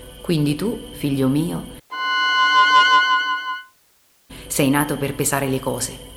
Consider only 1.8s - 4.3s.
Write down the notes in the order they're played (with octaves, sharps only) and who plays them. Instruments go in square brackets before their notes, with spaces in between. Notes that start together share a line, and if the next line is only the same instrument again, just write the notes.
[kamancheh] C6 F#6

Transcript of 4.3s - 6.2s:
sei nato per pesare le cose,